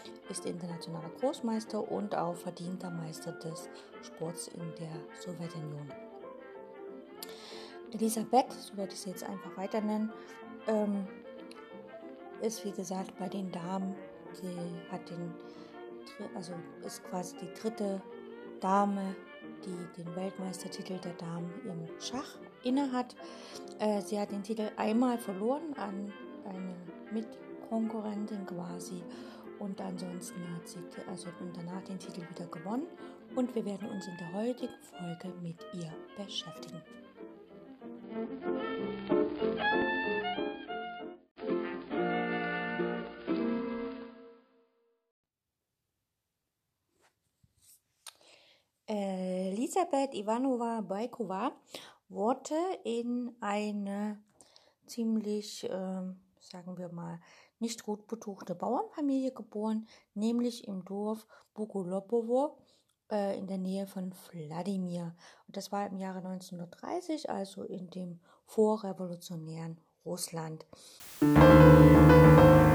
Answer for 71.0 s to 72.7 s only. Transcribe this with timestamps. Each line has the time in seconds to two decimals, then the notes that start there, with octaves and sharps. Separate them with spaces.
71.22 D3
71.36 D#2
71.41 C5
71.50 D#2
71.60 B4
71.65 D3
71.80 D3
71.95 D#2
72.09 D3 B4
72.24 D#2
72.38 G#1 C5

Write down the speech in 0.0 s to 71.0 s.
ist internationaler Großmeister und auch verdienter Meister des Sports in der Sowjetunion. Elisabeth, so werde ich sie jetzt einfach weiter nennen, ähm, ist wie gesagt bei den Damen, sie hat den, also ist quasi die dritte Dame, die den Weltmeistertitel der Damen im Schach innehat. Äh, sie hat den Titel einmal verloren an eine Mitkonkurrentin quasi und ansonsten hat sie also danach den Titel wieder gewonnen und wir werden uns in der heutigen Folge mit ihr beschäftigen. Elisabeth Ivanova Baikova wurde in eine ziemlich, äh, sagen wir mal, nicht gut betuchte Bauernfamilie geboren, nämlich im Dorf Bugolopovo äh, in der Nähe von Wladimir. Und das war im Jahre 1930, also in dem vorrevolutionären Russland.